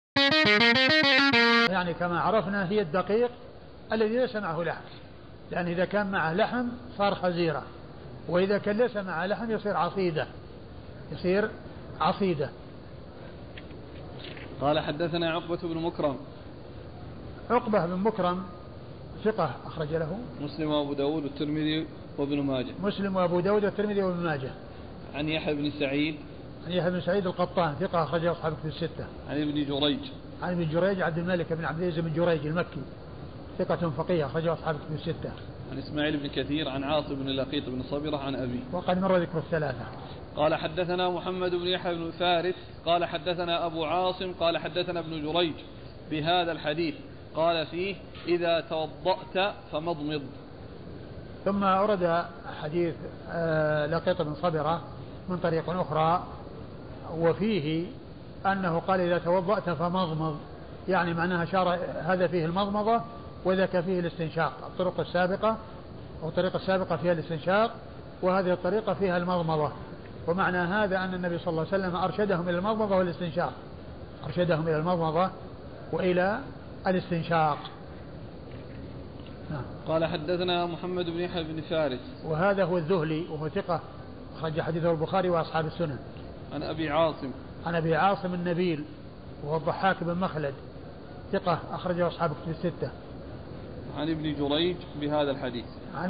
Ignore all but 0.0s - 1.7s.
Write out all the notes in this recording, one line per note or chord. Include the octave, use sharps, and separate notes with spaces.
C#4
D#4
G#3
A#3
C4
D#4
C#4
C4
C#4
A#3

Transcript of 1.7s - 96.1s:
يعني كما عرفنا هي الدقيق الذي ليس معه لحم. لأن إذا كان معه لحم صار خزيرة وإذا كان ليس معه لحم يصير عصيدة. يصير عصيدة قال حدثنا عقبة بن مكرم. عقبة بن مكرم ثقة أخرج له. مسلم وأبو داود والترمذي وابن ماجه. مسلم وأبو داود والترمذي وابن ماجه. عن يحيى بن سعيد. عن يحيى بن سعيد القطان ثقة أخرجه أصحاب في الستة. عن ابن جريج. عن ابن جريج عبد الملك بن عبد العزيز بن جريج المكي. ثقة فقيه أخرجه أصحاب في الستة. عن إسماعيل بن كثير عن عاصم بن لقيط بن صبرة عن أبي وقد مر ذكر الثلاثة. قال حدثنا محمد بن يحيى بن فارس قال حدثنا أبو عاصم قال حدثنا ابن جريج بهذا الحديث قال فيه إذا توضأت فمضمض. ثم أورد حديث آه، لقيط بن صبرة من طريق أخرى وفيه أنه قال إذا توضأت فمضمض. يعني معناها شار هذا فيه المضمضة وذاك فيه الاستنشاق. الطرق السابقة أو الطريقة السابقة فيها الاستنشاق وهذه الطريقة فيها المضمضة. ومعنى هذا أن النبي صلى الله عليه وسلم أرشدهم إلى المضمضة والاستنشاق. أرشدهم إلى المضمضة وإلى الاستنشاق. نعم. قال حدثنا محمد بن يحيى بن فارس. وهذا هو الذهلي وهو ثقة أخرج حديثه البخاري وأصحاب السنن عن أبي عاصم. عن أبي عاصم النبيل وهو الضحاك بن مخلد. ثقة أخرجه أصحاب كتب الستة. عن ابن جريج بهذا الحديث. عن